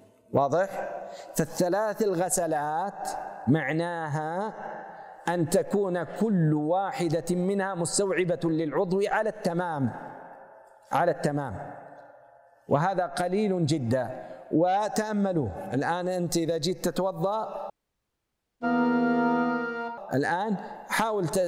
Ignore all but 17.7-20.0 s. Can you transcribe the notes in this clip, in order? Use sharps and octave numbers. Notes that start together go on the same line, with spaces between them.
E2 A#3 B3 A#4 F5